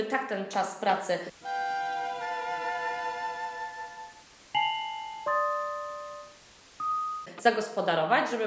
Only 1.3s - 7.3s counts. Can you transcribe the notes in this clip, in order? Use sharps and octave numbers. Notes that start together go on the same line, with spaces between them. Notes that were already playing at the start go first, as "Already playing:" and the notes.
B4 F5 G5
A5
G#5 A5 C7 F7 F#7
D5 C6 D#6 A6
D#6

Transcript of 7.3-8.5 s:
zagospodarować, żeby